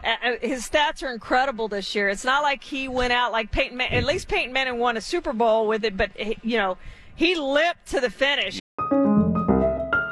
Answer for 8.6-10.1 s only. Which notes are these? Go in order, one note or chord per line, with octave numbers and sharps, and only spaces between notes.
D#6
C#4
G#3
F1
D#6
C2
E5
E5
F6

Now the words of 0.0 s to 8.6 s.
Uh, uh, his stats are incredible this year. It's not like he went out like Peyton. Man- at least Peyton Manning won a Super Bowl with it, but you know he limped to the finish.